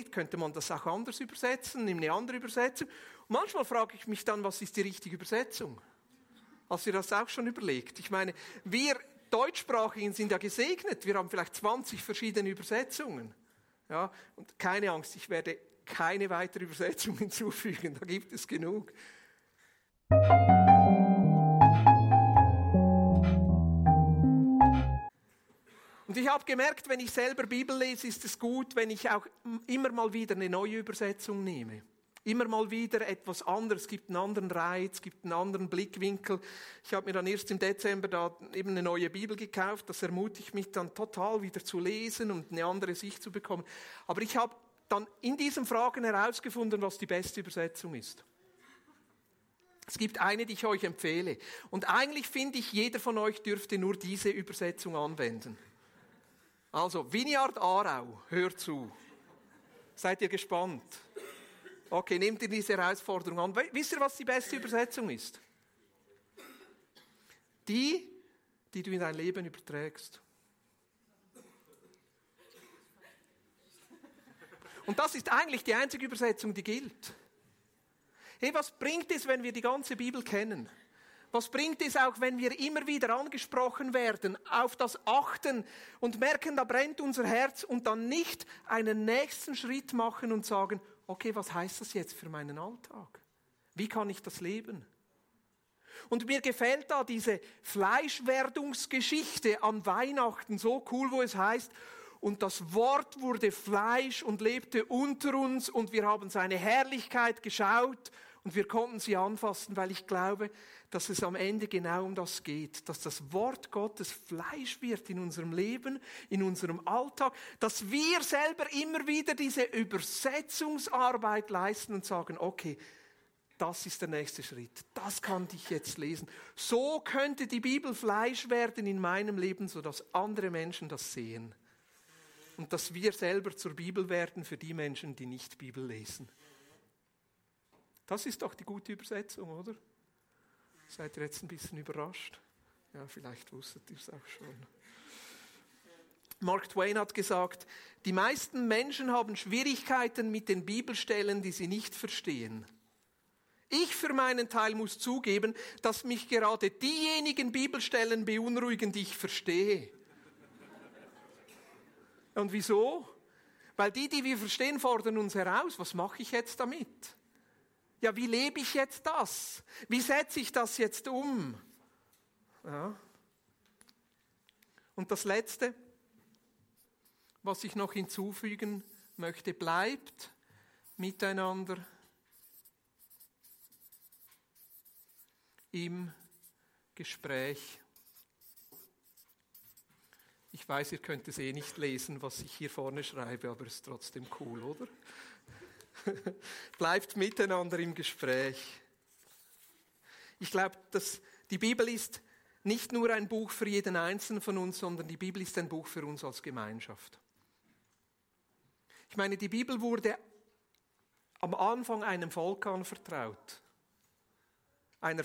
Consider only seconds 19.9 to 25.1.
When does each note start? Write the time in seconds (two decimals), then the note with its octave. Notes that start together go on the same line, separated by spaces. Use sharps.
20.11 G2 D#5
20.30 F5
20.48 F#3 F#5
20.68 G5
20.86 G3
21.24 D#3
21.61 A2 G#5
21.86 G#5
21.99 A2
22.11 G5
22.36 F2 G#5
22.74 F#3
23.11 E2
23.49 E2
23.86 D#3 G5
24.23 C4
24.61 C2 G#5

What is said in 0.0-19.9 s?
könnte man das auch anders übersetzen, nimm eine andere Übersetzung. Und manchmal frage ich mich dann, was ist die richtige Übersetzung? Hast du das auch schon überlegt? Ich meine, wir Deutschsprachigen sind ja gesegnet. Wir haben vielleicht 20 verschiedene Übersetzungen. Ja, und keine Angst, ich werde keine weitere Übersetzung hinzufügen. Da gibt es genug.